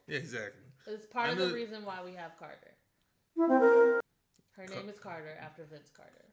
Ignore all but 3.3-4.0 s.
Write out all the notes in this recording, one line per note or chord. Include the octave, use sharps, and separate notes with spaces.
E4
C4
A#4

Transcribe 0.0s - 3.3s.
Yeah, exactly. It's part I of the reason why we have Carter.